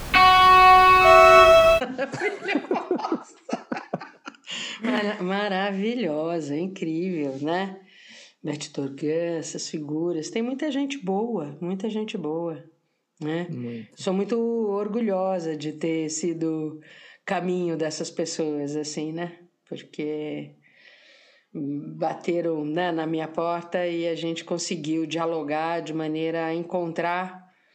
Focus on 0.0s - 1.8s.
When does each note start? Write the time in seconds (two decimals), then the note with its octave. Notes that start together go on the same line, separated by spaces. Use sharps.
0.15 F#4
1.02 E5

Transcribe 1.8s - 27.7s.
Maravilhosa. Mar maravilhosa, incrível, né? Beth Dorgan, essas figuras. Tem muita gente boa, muita gente boa. Né? Muito. Sou muito orgulhosa de ter sido caminho dessas pessoas, assim, né? Porque bateram né, na minha porta e a gente conseguiu dialogar de maneira a encontrar